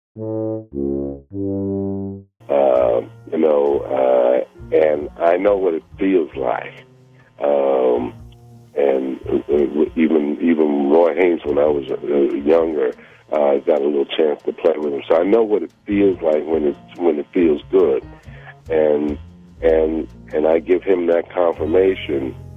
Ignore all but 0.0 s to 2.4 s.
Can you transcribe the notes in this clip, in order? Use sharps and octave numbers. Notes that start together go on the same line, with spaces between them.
A2
C#2
G2